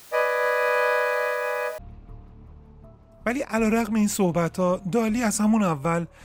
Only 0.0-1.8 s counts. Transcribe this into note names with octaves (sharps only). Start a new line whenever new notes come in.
B4 D5 D#5 G#5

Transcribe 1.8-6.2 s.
ولی علا رقم این صحبت ها دالی از همون اول